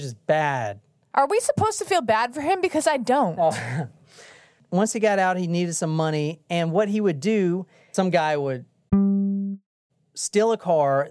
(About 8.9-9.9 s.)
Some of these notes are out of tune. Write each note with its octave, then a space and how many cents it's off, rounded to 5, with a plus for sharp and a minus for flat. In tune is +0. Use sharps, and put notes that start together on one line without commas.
G3 +10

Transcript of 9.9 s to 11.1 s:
steal a car,